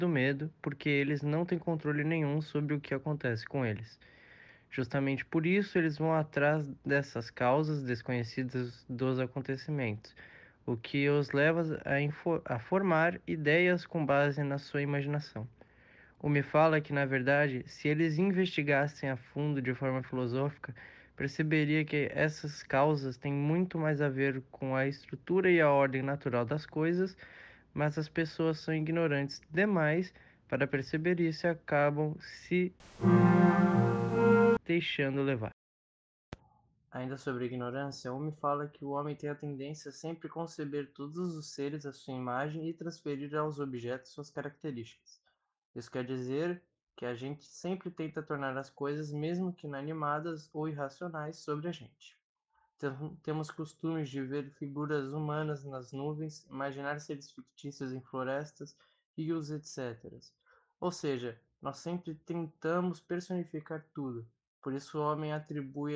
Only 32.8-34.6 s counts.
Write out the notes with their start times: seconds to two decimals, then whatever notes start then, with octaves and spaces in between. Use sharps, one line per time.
33.02 A#2 F3 G3
33.74 A#2
34.10 G#3 A#3